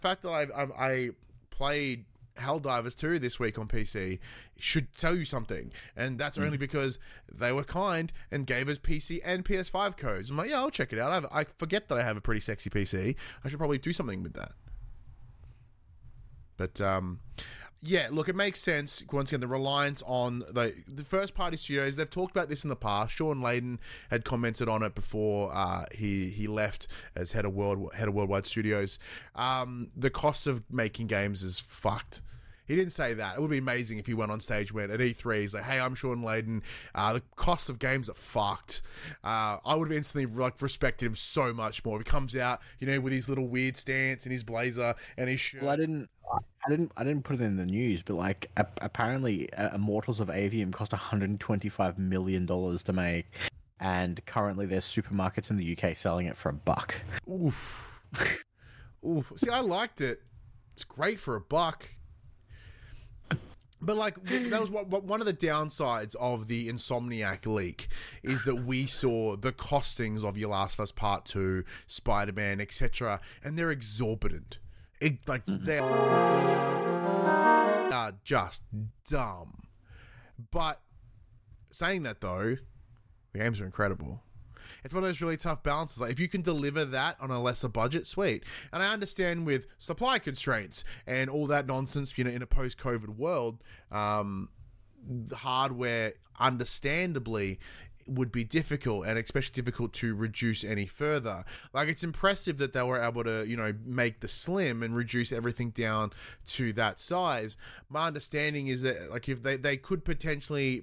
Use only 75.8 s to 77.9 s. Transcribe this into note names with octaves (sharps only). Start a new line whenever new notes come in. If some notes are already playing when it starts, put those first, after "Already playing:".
Already playing: C3 G#4
A#3 G4
F3
C#3
A#3
F3
F3
G3 F#4
D#4
A#3
G#3